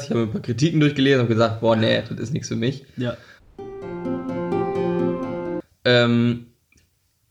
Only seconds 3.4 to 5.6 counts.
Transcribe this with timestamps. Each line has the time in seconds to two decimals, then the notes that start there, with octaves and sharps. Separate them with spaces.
3.58 G4
3.82 F3
4.05 C4
4.29 F3
4.52 G4
4.75 F3
4.99 C4
5.23 F3
5.45 D#4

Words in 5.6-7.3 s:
Ähm,